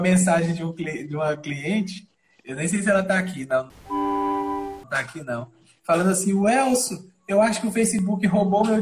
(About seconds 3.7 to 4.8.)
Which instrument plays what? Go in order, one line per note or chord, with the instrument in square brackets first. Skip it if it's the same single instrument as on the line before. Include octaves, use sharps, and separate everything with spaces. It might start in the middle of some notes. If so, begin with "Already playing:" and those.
[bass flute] D4 [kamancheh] G4 [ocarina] B5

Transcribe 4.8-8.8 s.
está aqui não, falando assim, o Elso, eu acho que o Facebook roubou meu